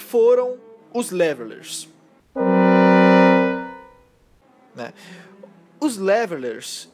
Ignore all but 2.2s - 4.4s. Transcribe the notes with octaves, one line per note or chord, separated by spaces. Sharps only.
F#3 C4 A#4 B4 D5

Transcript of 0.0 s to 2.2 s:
foram os Levelers?